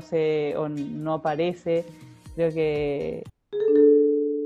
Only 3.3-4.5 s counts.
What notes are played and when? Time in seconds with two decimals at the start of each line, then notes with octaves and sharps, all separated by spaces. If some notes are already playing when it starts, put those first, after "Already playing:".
3.53 G#4
3.60 A4
3.68 D4
3.76 A4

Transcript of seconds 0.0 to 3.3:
se, aparece Creo que